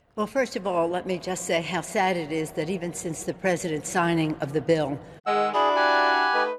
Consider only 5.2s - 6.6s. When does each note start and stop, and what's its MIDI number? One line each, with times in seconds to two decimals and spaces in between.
5.26 5.54 51
5.26 5.54 56
5.26 5.48 78
5.26 5.49 88
5.54 6.27 62
5.54 6.27 64
5.54 6.27 66
5.54 5.69 68
5.54 6.12 74
5.54 6.43 83
5.76 6.43 67
5.76 6.43 78
5.76 6.43 80
6.34 6.50 57
6.34 6.50 63
6.34 6.53 71